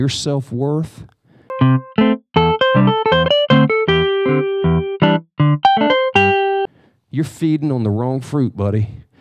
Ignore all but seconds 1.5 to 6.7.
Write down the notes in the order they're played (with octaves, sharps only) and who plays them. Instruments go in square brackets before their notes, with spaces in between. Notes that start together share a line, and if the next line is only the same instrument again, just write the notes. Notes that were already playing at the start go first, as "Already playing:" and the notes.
Already playing: [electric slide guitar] C5
C3
A3 C4
E2 A4
C5
C3 G3 D4
A4
A4
E2 C5
C5
D5
D3 A3 C4 C5
A4
E2 G4
D3 C4
E2
E3 G3 D4
D3
G5
A3 D4
C5
G2 G4